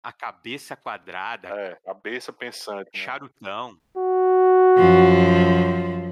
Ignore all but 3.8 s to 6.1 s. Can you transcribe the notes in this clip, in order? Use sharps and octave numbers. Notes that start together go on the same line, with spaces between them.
F#4
F#2 F3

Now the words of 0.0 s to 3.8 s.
A cabeça quadrada. É, cabeça pensante. Né? Charutão.